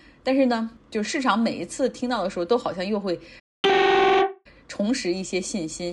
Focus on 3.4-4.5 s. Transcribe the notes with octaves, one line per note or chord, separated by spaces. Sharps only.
F#4 G4